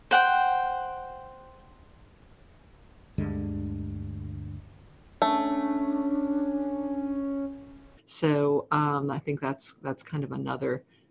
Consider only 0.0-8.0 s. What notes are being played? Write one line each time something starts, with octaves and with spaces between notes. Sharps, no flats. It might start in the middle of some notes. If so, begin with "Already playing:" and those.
C5 F#5 G5
D2 G2 D3 G#3
A3 C#4 D4